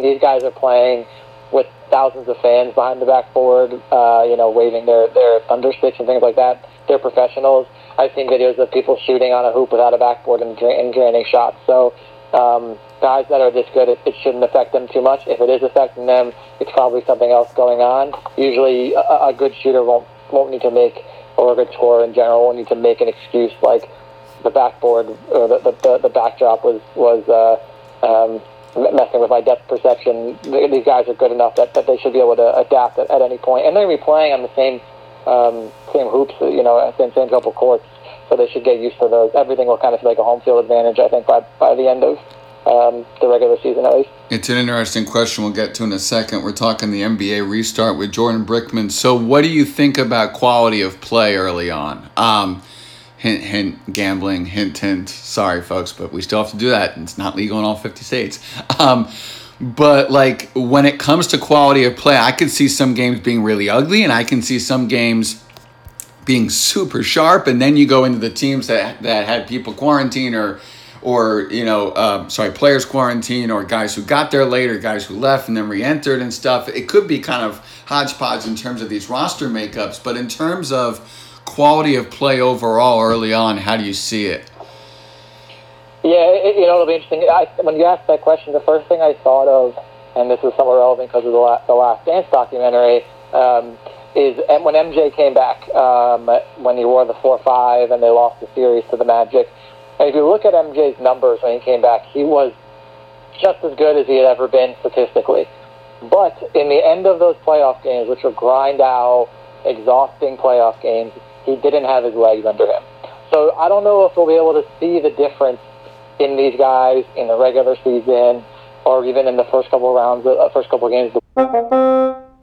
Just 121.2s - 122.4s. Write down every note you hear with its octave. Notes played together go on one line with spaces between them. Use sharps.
C4
A#3
C4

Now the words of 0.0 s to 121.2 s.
These guys are playing with thousands of fans behind the backboard, uh, you know, waving their, their thunder sticks and things like that. They're professionals. I've seen videos of people shooting on a hoop without a backboard and, and draining shots. So um, guys that are this good, it, it shouldn't affect them too much. If it is affecting them, it's probably something else going on. Usually, a, a good shooter won't won't need to make, or a good scorer in general won't need to make an excuse like the backboard or the the, the, the backdrop was was. Uh, um, messing with my depth perception. These guys are good enough that, that they should be able to adapt at, at any point, and they're going to be playing on the same um, same hoops, you know, same same couple courts, so they should get used to those. Everything will kind of feel like a home field advantage, I think, by by the end of um, the regular season at least. It's an interesting question we'll get to in a second. We're talking the NBA restart with Jordan Brickman. So, what do you think about quality of play early on? Um, hint, hint, gambling, hint, hint. Sorry, folks, but we still have to do that. It's not legal in all 50 states. Um, but like when it comes to quality of play, I can see some games being really ugly, and I can see some games being super sharp. And then you go into the teams that that had people quarantine or or you know uh, sorry players quarantine or guys who got there later guys who left and then re-entered and stuff it could be kind of hodgepodge in terms of these roster makeups but in terms of quality of play overall early on, how do you see it? Yeah, it, you know, it'll be interesting. I, when you asked that question, the first thing I thought of, and this is somewhat relevant because of the, la- the Last Dance documentary, um, is when MJ came back, um, when he wore the 4-5 and they lost the series to the Magic. And if you look at MJ's numbers when he came back, he was just as good as he had ever been statistically. But in the end of those playoff games, which were grind out, exhausting playoff games, he didn't have his legs under him. So I don't know if we'll be able to see the difference in these guys in the regular season or even in the first couple of rounds, the uh, first couple of games of